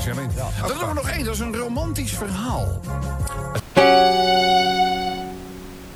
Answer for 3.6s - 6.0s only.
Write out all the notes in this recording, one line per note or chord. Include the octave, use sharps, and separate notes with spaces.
F#3 C#4 G4 F#5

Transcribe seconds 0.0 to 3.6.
cel in. Dan doen we nog één, dat is een romantisch verhaal. Het